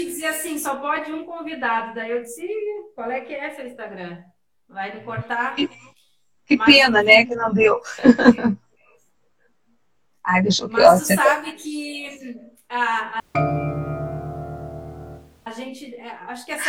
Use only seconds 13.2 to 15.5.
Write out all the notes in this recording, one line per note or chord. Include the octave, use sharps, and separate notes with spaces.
D#1 D3 E5 F5 D#6 D7